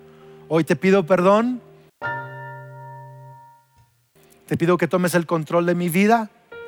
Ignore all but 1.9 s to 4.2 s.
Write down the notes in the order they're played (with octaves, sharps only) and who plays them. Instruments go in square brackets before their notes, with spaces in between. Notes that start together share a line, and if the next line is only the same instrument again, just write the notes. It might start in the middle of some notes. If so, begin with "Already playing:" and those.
[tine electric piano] C3 D5 [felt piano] A#5 F6 A6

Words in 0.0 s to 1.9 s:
Hoy te pido perdón,